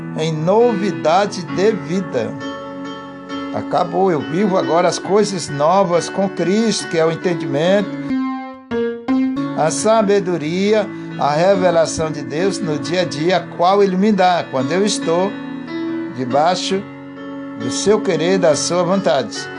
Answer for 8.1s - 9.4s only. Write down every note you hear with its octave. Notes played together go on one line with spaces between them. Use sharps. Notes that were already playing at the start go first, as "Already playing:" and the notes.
Already playing: C4
A#3
C4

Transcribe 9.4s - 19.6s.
a sabedoria, a revelação de Deus no dia a dia, a qual Ele me dá, quando eu estou debaixo do seu querer, da sua vontade.